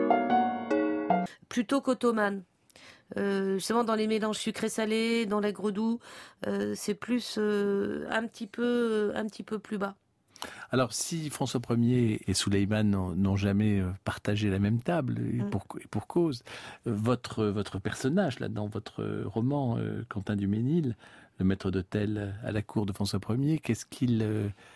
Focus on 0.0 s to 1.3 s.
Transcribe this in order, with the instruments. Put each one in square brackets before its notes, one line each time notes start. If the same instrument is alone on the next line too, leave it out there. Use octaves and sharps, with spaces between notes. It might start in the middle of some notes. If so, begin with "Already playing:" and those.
Already playing: [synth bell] G#3 B3 D#4 F#4 A#4 [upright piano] C#5
[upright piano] F5
[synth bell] A#3 [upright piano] F#5
[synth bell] D#4 G#4 C#5
[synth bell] F#3 [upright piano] F5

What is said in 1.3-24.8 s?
plutôt qu'ottomane. Euh, justement dans les mélanges sucrés-salés, dans l'aigre-doux, euh, c'est plus euh, un petit peu un petit peu plus bas. Alors, si François Ier et Souleyman n'ont jamais partagé la même table, et pour, et pour cause, votre, votre personnage, là, dans votre roman, Quentin Duménil, le maître d'hôtel à la cour de François Ier, qu'est-ce qu'il